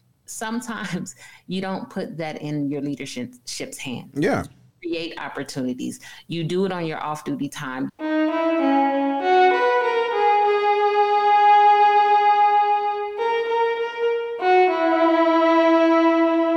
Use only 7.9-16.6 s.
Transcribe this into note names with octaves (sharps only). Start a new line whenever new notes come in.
D#4
E4
C#4
C#4
F#4
B4
A#4
G#4
G#4
A#4
A#4
A#4
F#4
E4